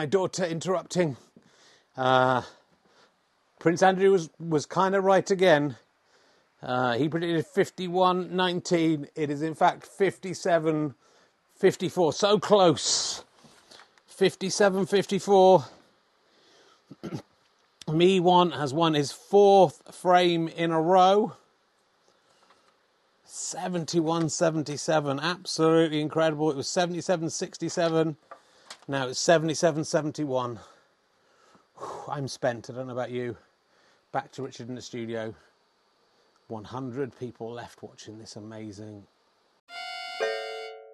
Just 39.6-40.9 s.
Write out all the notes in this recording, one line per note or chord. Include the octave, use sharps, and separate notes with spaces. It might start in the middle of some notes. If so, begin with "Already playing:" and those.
F5 F#5
A4 C#5 E5